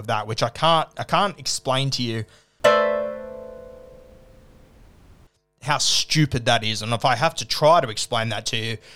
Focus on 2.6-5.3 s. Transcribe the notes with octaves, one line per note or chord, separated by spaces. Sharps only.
A3 B4 C5 D5 E5